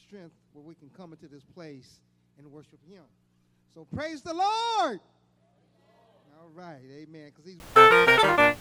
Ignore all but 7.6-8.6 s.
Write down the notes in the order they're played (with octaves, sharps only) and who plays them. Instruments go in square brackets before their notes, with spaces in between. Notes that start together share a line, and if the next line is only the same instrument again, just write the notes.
[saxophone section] C3 A4
F3 A#4
C3 A#4
A4
D#3 G3 F4
A#2 D4